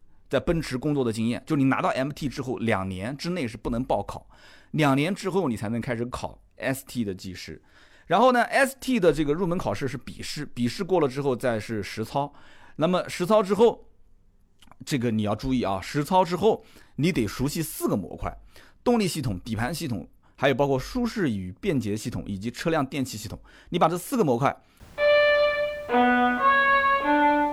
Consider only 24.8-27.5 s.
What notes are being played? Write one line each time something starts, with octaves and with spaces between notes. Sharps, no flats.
D5
B3
C#5
D4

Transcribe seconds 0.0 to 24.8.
在奔驰工作的经验。就你拿到 MT 之后，两年之内是不能报考，两年之后你才能开始考 ST 的技师。然后呢，ST 的这个入门考试是笔试，笔试过了之后再是实操。那么实操之后。这个你要注意啊！实操之后，你得熟悉四个模块：动力系统、底盘系统，还有包括舒适与便捷系统以及车辆电气系统。你把这四个模块，